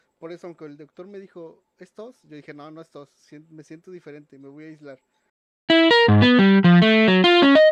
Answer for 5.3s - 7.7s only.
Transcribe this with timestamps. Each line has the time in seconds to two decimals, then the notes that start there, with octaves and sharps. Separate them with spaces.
5.70 E4
5.91 A#4
6.08 G#2
6.22 B3
6.39 G3
6.64 F3
6.82 A3
7.08 F#3
7.24 F4
7.42 C#4
7.55 D#5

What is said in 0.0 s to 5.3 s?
por eso, aunque el doctor me dijo, ¿es tos? Yo dije, no, no es tos, sien- me siento diferente, me voy a aislar.